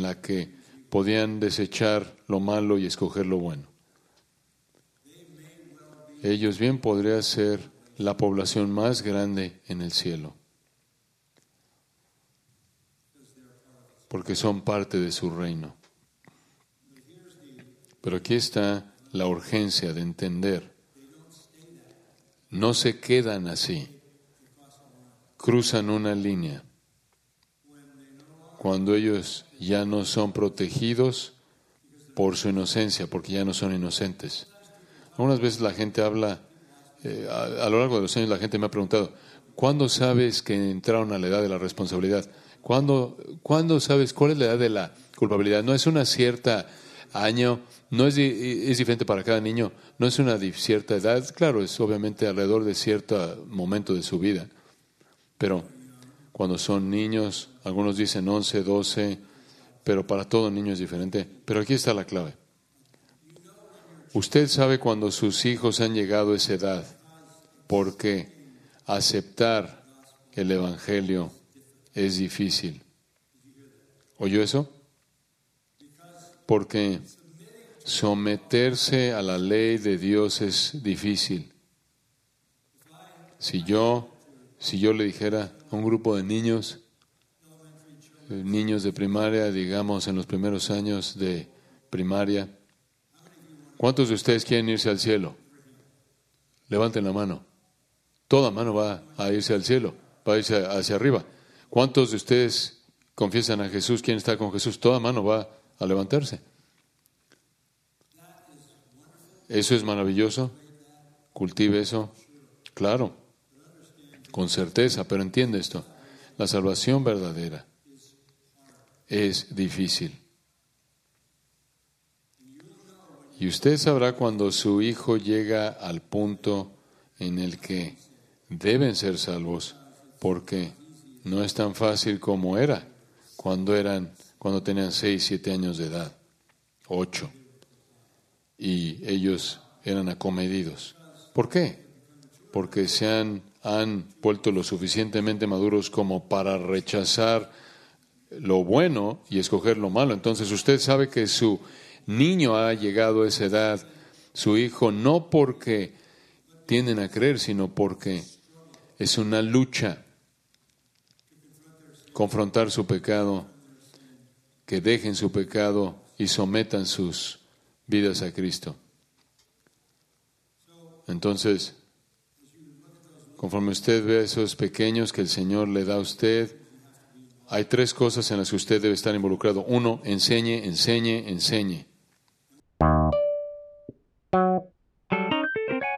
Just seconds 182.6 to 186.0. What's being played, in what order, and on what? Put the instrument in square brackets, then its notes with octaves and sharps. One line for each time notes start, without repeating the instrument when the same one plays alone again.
[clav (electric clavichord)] D#2
D5
F#3
[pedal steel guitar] F#3 G3 A4
C#4 D#4 C#5 A#5
G6
A4
C4 G4 A#4 C5
C#5 F#5 G#5